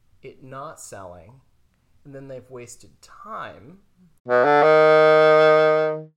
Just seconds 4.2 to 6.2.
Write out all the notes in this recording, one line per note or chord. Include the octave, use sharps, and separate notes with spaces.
B2
D3
D#3